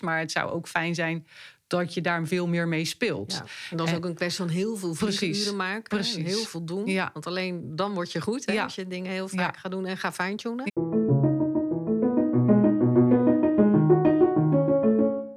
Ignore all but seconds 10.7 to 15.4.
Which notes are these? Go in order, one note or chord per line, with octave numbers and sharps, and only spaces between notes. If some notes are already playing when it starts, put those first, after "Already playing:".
E3
A3
C#3
D#4
D#4
D#4
E3
A3
B3
D#4
B2
G#3
D#4
B2
B2
B3
D#4
D#4
G#3
D#3
F#4
D#4
F#4
D#3
C#4
C#4
A3
C#4